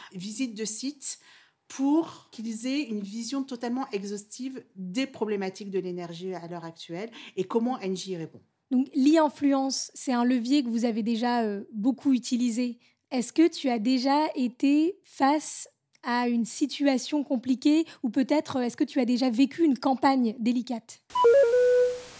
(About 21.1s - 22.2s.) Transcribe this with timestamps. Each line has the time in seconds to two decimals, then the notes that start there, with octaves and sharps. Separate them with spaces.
21.15 B5
21.24 A#4
21.34 C#5
21.43 A#4
21.52 B4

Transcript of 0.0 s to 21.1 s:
visite de sites, pour qu'ils aient une vision totalement exhaustive des problématiques de l'énergie à l'heure actuelle et comment NJ y répond. Donc l'e-influence, c'est un levier que vous avez déjà euh, beaucoup utilisé. Est-ce que tu as déjà été face à une situation compliquée ou peut-être est-ce que tu as déjà vécu une campagne délicate?